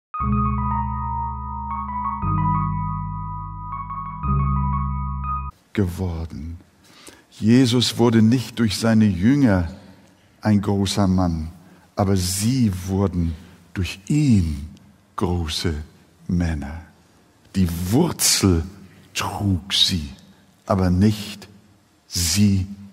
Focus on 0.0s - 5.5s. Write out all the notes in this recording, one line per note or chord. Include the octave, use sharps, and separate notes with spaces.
D#6
C#2 B2 G#3 C#6
D#6
C#6
B5
A#5
C#6
B5
C#6
G1 G2 D#3 G3 D#6
B5
C#6
C#6
C#6
C#6
C#2 C#3 G3 D#6
C#6
B5
C#6
D#6